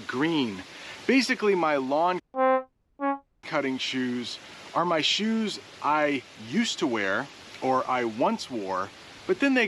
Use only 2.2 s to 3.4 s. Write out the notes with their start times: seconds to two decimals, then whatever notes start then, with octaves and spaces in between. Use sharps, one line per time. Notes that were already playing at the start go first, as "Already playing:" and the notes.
2.37 C4
3.01 C#4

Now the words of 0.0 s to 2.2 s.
green. Basically, my lawn